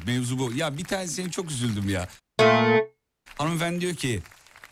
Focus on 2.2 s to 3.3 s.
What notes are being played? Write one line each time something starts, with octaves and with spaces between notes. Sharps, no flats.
A#2 A3